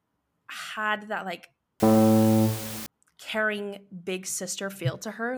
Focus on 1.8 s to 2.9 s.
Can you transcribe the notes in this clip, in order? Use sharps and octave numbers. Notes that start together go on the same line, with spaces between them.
A2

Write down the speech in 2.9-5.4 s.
caring big sister feel to her.